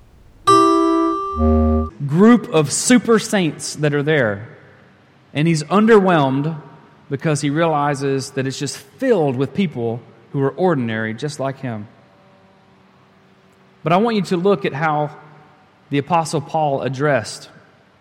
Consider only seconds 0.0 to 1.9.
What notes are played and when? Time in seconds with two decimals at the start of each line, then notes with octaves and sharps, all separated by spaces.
0.47 E4 G4
1.34 D#2